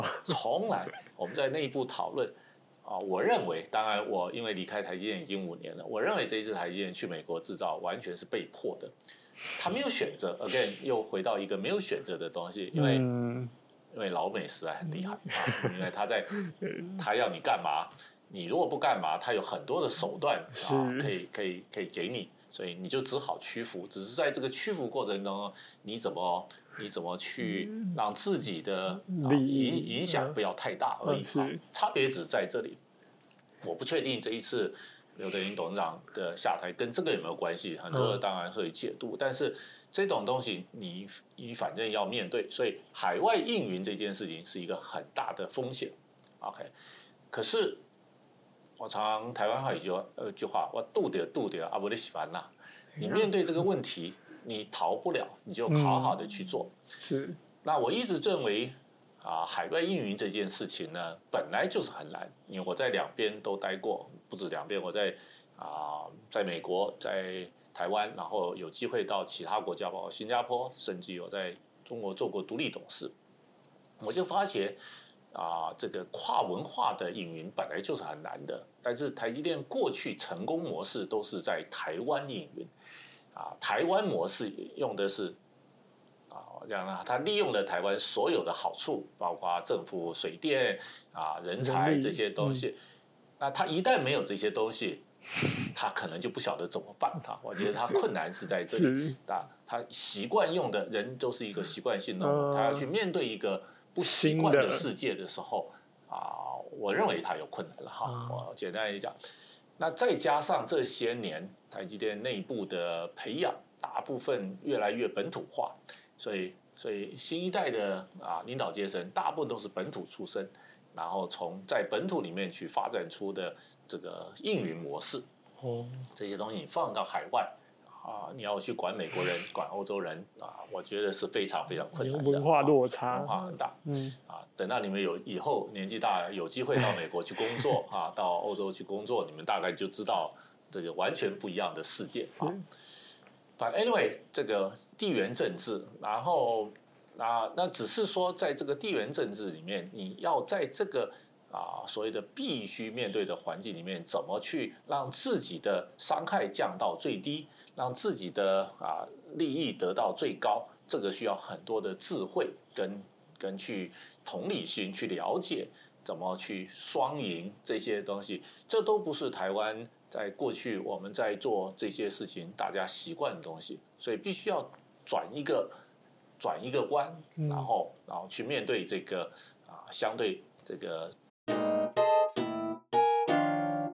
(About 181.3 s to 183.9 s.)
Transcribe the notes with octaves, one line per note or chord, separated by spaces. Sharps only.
G2 A#2 D3 G#3 A3 D#4
G#4 A4 C5 D#5 A5
D#2 A2 E4
A#4 G#5
D#3 F3 D4 F4 C#5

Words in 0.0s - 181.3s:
从来我们在内部讨论啊，我认为，当然我因为离开台积电已经五年了，我认为这一次台积电去美国制造完全是被迫的，他没有选择。Again，又回到一个没有选择的东西，因为。因为老美实在很厉害啊，因为他在，他要你干嘛，你如果不干嘛，他有很多的手段啊，可以可以可以给你，所以你就只好屈服。只是在这个屈服过程中，你怎么你怎么去让自己的影影响不要太大而已啊，差别只在这里。我不确定这一次。刘德音董事长的下台跟这个有没有关系？很多人当然会解读，但是这种东西你你反正要面对，所以海外运营这件事情是一个很大的风险。OK，可是我常常台湾话有句呃句话，我度掉度掉啊，不得喜欢呐。你面对这个问题，你逃不了，你就好好的去做。是。那我一直认为啊，海外运营这件事情呢，本来就是很难，因为我在两边都待过。不止两边，我在啊，在美国，在台湾，然后有机会到其他国家，包括新加坡，甚至有在中国做过独立董事，我就发觉啊，这个跨文化的运营本来就是很难的。但是台积电过去成功模式都是在台湾运营，啊，台湾模式用的是啊，这样啊，他利用了台湾所有的好处，包括政府、水电啊、人才这些东西。那他一旦没有这些东西，他可能就不晓得怎么办。他，我觉得他困难是在这里。啊，他习惯用的人都是一个习惯性的，他要去面对一个不习惯的世界的时候，啊，我认为他有困难了哈。我简单一讲，那再加上这些年台积电内部的培养，大部分越来越本土化，所以所以新一代的啊领导阶层大部分都是本土出身。然后从在本土里面去发展出的这个运营模式，哦，这些东西你放到海外啊，啊，你要去管美国人、管欧洲人啊，我觉得是非常非常困难的。文化落差，文化很大。嗯啊，等到你们有以后年纪大，有机会到美国去工作啊，到欧洲去工作，你们大概就知道这个完全不一样的世界啊。But anyway，这个地缘政治，然后 啊，那只是说在这个地缘政治里面，你要在这个。啊，所谓的必须面对的环境里面，怎么去让自己的伤害降到最低，让自己的啊利益得到最高？这个需要很多的智慧跟跟去同理心去了解，怎么去双赢这些东西，这都不是台湾在过去我们在做这些事情大家习惯的东西，所以必须要转一个转一个弯，然后然后去面对这个啊相对这个。